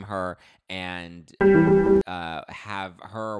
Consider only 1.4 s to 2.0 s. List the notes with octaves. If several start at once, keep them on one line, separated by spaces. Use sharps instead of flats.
G3
E3
G3
G3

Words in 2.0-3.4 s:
uh, have her